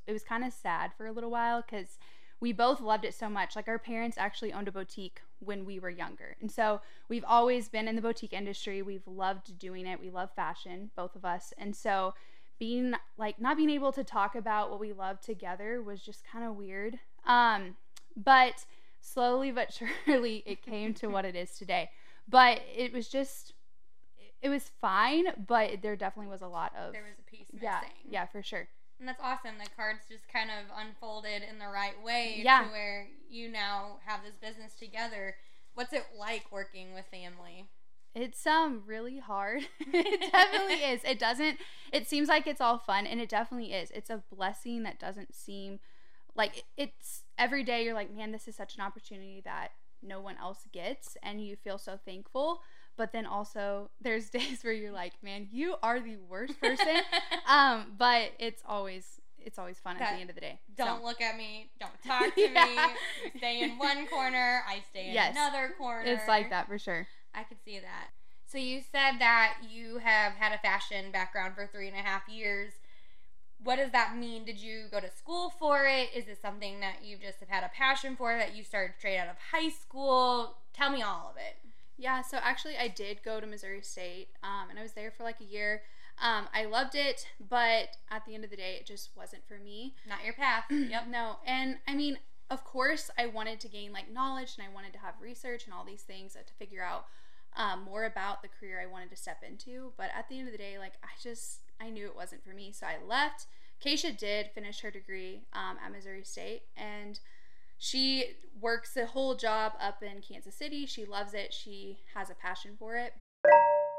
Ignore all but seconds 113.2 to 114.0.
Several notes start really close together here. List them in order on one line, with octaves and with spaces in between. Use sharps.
D5 F5 A#5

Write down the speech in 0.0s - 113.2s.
It was kind of sad for a little while because we both loved it so much. Like our parents actually owned a boutique when we were younger. And so we've always been in the boutique industry. We've loved doing it. We love fashion, both of us. And so being like not being able to talk about what we love together was just kind of weird. Um, but slowly but surely it came to what it is today. But it was just it was fine, but there definitely was a lot of There was a piece missing. yeah, yeah, for sure. And that's awesome. The cards just kind of unfolded in the right way Yeah. to where you now have this business together. What's it like working with family? It's um really hard. it definitely is. It doesn't it seems like it's all fun and it definitely is. It's a blessing that doesn't seem like it's every day you're like, man, this is such an opportunity that no one else gets and you feel so thankful. But then also there's days where you're like, man, you are the worst person. um, but it's always it's always fun at the end of the day. Don't So, look at me. Don't talk to Yeah. me. You stay in one corner. I stay in Yes. another corner. it's like that for sure. I can see that. So you said that you have had a fashion background for three and a half years. What does that mean? Did you go to school for it? Is it something that you just have had a passion for that you started straight out of high school? Tell me all of it. Yeah, so actually, I did go to Missouri State, um, and I was there for like a year. Um, I loved it, but at the end of the day, it just wasn't for me. Not your path. yep. No, and I mean, of course, I wanted to gain like knowledge, and I wanted to have research and all these things to figure out um, more about the career I wanted to step into. But at the end of the day, like I just I knew it wasn't for me, so I left. Keisha did finish her degree um, at Missouri State, and she works a whole job up in Kansas City. She loves it. She has a passion for it.